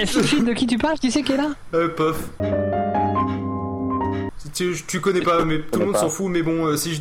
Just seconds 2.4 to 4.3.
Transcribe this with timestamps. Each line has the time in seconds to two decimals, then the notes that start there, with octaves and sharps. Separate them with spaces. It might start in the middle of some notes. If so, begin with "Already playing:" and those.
Already playing: G2 G#3 D#5
2.52 G2 D5
2.73 G#3 F5
2.94 G2 G#5
3.15 F2 C6
3.37 F2
3.58 F2
3.79 F2
3.90 C6
4.00 G2 A#5